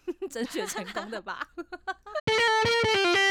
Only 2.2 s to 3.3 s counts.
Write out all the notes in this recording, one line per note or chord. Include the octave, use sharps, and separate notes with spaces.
A4
A#4
A4
A#4
A4
G4
F4
G4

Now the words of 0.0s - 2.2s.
甄选成功的吧？